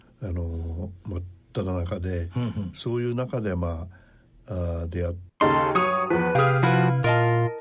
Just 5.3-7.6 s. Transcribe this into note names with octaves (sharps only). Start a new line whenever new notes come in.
D#2 C#3 D#4 A4 C6
G2 F#3 C#5 D#6 F7
E2 F3 B4
C3 G4 G#4 F5 F6
F3 E4 F#4 B4
A#2 F4 A#4 D#5 A5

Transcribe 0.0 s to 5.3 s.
あの真っただ中で、うんうん。そういう中でまああー出会っ